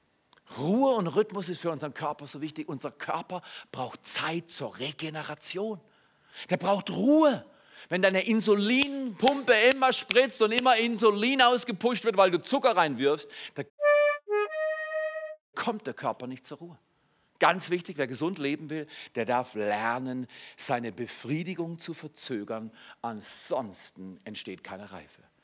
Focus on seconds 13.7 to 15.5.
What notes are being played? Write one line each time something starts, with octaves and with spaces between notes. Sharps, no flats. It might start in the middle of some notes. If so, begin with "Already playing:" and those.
D5
G#4
D#5